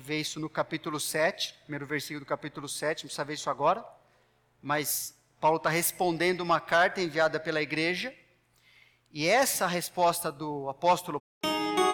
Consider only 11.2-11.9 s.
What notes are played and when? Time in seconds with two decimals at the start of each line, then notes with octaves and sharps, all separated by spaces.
11.44 D#4 G#4
11.77 F#4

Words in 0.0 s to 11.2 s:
ver isso no capítulo 7, primeiro versículo do capítulo 7, não precisa ver isso agora, mas Paulo está respondendo uma carta enviada pela igreja, e essa resposta do apóstolo